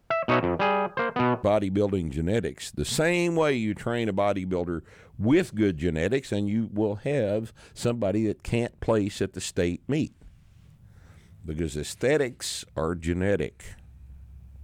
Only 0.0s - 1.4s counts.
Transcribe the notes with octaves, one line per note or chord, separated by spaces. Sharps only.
E5
B2 D#4 F#4 C#5 E5
F2
G3 G#4
A#3 C5
B2 B3